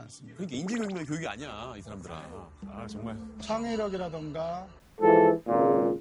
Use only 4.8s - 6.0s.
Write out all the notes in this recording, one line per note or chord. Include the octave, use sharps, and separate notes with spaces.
G#2 E3 F3 A4
G#1 C#2 A#2